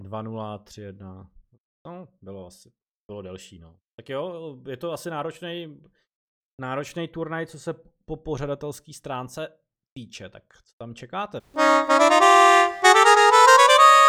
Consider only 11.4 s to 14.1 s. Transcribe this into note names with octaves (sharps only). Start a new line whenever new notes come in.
C#4 D#4
C#4 D#4
D4 E4
D#4 F4
F4 G4
F#4 G#4
G4 A4
G#4 A#4
G#4 A#4
A4 B4
A#4 C5
B4 C#5
C5 D5
C#5 D#5